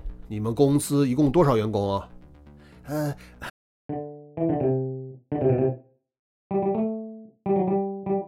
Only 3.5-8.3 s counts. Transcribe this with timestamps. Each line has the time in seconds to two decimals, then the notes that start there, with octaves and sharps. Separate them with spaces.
3.89 D3
4.37 E3
4.49 D3
4.60 C3
5.32 D3
5.41 C3
5.49 B2
5.58 C3
6.51 G3
6.62 G3
6.75 A3
7.46 G3
7.56 F#3
7.67 G3
8.06 G3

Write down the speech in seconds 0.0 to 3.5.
你们公司一共多少员工啊？”“呃，